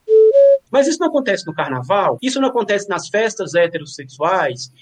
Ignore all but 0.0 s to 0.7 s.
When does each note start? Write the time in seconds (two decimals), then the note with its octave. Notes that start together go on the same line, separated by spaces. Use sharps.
0.09 A4
0.33 C#5